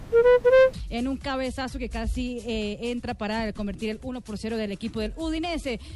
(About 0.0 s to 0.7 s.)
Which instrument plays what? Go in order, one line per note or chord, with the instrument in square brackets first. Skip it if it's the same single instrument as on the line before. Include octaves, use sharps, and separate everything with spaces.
[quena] A#4
B4
B4
C5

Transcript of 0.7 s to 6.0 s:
en un cabezazo que casi eh, entra para convertir el 1 por 0 del equipo del Udinese.